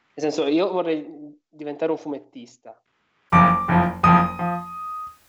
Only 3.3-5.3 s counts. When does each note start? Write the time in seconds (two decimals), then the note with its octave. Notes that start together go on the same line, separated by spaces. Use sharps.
3.32 F#1 F2 F3 D6
3.68 F#1 F2 F3
4.03 F#1 F2 F3 D#6
4.39 F3